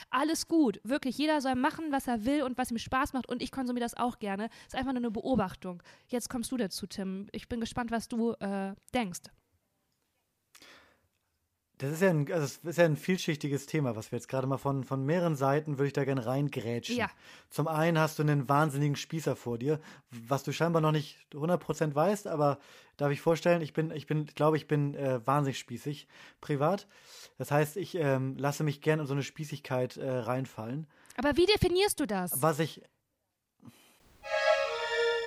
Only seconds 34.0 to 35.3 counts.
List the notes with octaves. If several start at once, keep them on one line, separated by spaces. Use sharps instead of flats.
C#5 D#5 E5 G#5
A#4 A6